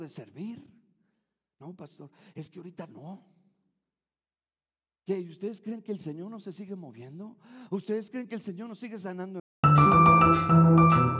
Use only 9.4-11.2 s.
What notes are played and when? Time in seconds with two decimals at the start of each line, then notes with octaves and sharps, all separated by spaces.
9.63 D3 E6
9.78 D6
9.86 G3
9.92 E3 D6
10.06 D6
10.21 E6
10.49 E3 E6
10.78 D6
10.92 B2 E6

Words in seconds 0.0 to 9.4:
de servir. No, pastor, es que ahorita no. ¿Qué? ¿Ustedes creen que el Señor no se sigue moviendo? ¿Ustedes creen que el Señor no sigue sanando